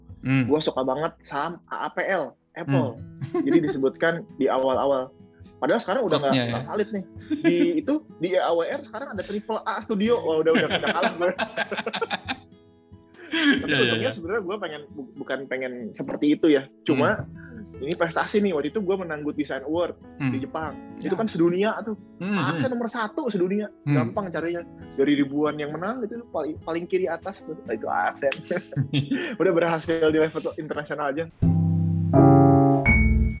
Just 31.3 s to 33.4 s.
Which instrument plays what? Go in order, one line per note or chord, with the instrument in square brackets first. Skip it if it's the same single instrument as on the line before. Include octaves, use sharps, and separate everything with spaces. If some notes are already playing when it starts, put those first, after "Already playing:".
[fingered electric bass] G2 E3 C4
[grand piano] C#3 E4 G4
[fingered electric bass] A#1 D#2 A3 [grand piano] C#7